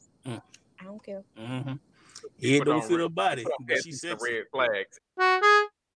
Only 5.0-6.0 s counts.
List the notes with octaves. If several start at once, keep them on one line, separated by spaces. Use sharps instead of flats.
F#4
G#4